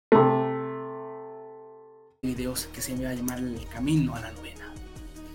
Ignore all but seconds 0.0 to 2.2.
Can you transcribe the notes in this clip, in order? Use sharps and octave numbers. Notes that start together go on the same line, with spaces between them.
C3 A3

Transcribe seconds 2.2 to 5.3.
videos que se iba a llamar El Camino a la Novena.